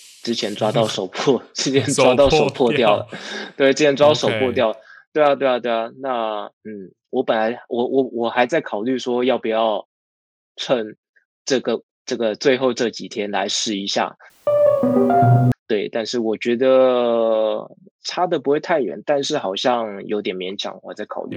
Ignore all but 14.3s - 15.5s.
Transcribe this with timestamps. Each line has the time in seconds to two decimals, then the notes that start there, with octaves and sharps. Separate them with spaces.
14.47 D5
14.66 C#5
14.83 B3
14.96 G4
15.10 F5
15.22 B2
15.36 B3